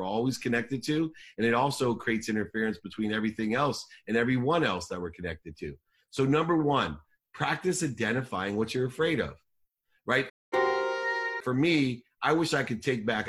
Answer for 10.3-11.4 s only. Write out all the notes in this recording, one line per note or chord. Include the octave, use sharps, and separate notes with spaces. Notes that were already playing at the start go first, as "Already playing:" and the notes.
F#4 G4 A#4 C5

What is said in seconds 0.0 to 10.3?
always connected to. And it also creates interference between everything else and everyone else that we're connected to. So, number one, practice identifying what you're afraid of, right?